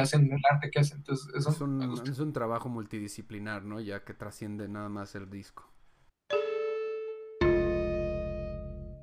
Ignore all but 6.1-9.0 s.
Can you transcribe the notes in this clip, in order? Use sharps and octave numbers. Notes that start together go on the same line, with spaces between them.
G#4 A4 D5
F1 C#2 F4 D#5